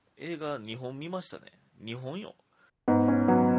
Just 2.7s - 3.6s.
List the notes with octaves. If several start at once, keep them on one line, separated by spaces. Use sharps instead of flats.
G#2 B3
C#4
F#3 B3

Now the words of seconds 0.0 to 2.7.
映画2本見ましたね。2本よ。